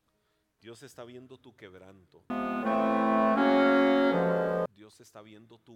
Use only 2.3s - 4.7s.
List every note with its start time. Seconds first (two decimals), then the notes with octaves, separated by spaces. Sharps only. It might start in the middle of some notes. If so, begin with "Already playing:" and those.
Already playing: C3 F3 G#3 B3
2.61 A2 E3 A3 C4 E4
3.35 C#3 F#3 A#3 C#4
4.09 G2 D3 F3 G#3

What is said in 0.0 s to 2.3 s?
Dios está viendo tu quebranto.